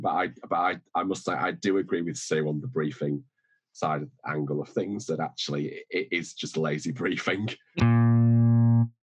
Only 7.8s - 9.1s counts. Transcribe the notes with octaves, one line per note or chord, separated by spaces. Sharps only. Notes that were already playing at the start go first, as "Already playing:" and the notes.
A#2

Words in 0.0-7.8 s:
But I, but I, I must say, I do agree with Sue on the briefing side of angle of things that actually it is just lazy briefing,